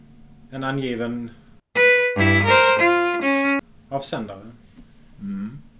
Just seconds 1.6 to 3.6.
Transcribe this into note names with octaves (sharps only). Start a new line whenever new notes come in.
B4
G2 E4
A#4 C5
F4
C#4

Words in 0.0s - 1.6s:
en angiven